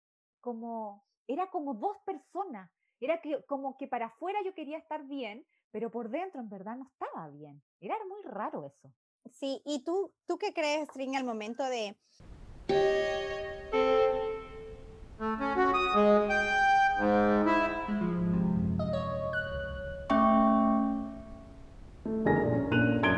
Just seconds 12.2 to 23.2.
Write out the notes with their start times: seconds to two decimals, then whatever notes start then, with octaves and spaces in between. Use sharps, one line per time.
12.69 G4 C#5 D#5
13.73 C4 A4
15.20 A3
15.40 C#4
15.56 F#4
15.74 D#6
15.94 G#3
16.29 G5
16.98 G#2
17.46 E4
17.88 G#3
18.01 F3
18.17 G#1
18.33 C3
18.56 F#2
18.79 D#5
18.93 C#5
19.33 F#6
19.52 C#2
20.10 A3 C#4 E5 G5 C#6
22.05 A3
22.25 G1 F2 G#4 A#4 G#5 A#6
22.39 G2 A#2
22.53 C#4
22.71 G2 A#2 A#3 F#6 D#7 F7
23.03 F#2 C#4 C6 G#6 D7 G7